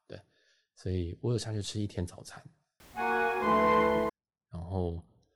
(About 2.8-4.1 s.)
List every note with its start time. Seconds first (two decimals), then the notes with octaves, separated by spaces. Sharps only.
2.96 A#3 F#4 F#5 G#5
3.41 D2 E3 A3 B4 C6